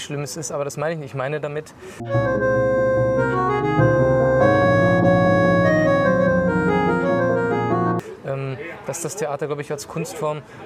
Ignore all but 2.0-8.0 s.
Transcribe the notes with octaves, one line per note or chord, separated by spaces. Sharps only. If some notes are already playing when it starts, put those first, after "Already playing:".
Already playing: A#2
C2 C#5
C5
G#3
C5
C2
A#2
C2
C3 A#4
A#3 F#4
G#4
D#3
G#4
C#2 C5
C3
A#3
G#2 C#5
A#1
F3
A#1 C#5
G#2
A#1
D#3 D#5
C4 C#5
F#3 C5
C#5
F2 C5
D#3 A#4
C4 G#4
F3 A#4
C#5
A#2
C5
A#3
A#4
A#2 G#4
F3 F#4
D#4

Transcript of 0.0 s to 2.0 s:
schlimm es ist, aber das meine ich nicht. Ich meine damit,